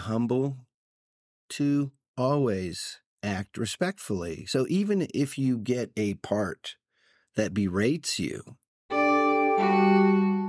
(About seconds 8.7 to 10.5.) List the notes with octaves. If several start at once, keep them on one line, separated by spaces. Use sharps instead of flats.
D4 G4 A4 D5
G3 F#4 A5